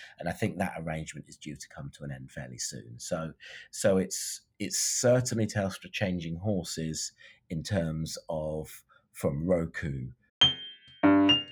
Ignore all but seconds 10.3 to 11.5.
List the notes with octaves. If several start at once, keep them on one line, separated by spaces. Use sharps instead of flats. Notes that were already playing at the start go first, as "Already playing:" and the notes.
G7
G2
F7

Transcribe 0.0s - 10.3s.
and I think that arrangement is due to come to an end fairly soon. So so it's it's certainly Telstra changing horses in terms of from Roku